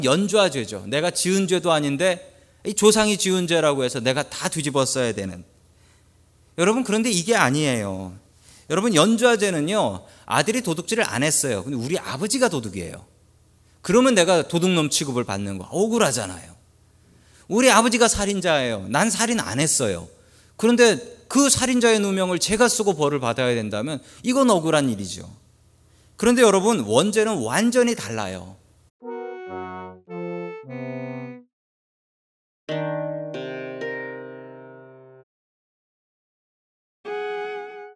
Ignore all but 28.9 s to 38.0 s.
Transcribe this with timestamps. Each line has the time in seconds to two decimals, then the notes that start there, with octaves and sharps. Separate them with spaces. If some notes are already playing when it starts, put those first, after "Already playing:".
29.03 B3 F#4 A#4
29.49 F#2 F#3
30.09 F3 A4
30.66 C3 B3
32.69 D#3 D4
33.34 C3
33.81 A#4
37.05 G#4 F#5